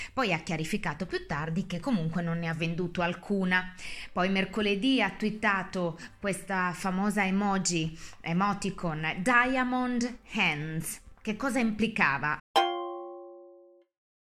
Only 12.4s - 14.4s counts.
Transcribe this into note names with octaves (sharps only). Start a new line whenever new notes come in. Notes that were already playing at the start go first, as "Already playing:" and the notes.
F4 C#5 G5 C6